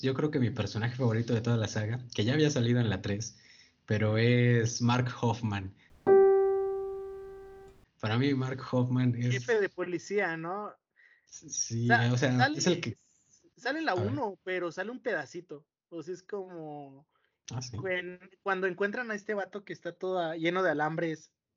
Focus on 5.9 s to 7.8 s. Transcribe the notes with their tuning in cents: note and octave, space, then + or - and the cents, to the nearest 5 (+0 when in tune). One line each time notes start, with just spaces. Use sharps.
G4 -15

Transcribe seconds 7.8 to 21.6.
Para mí, Mark Hoffman es. Jefe de policía, ¿no? Sí, o sea, sale, es el que. Sale la 1, pero sale un pedacito. O sea, es como. Ah, cuando encuentran a este vato que está todo lleno de alambres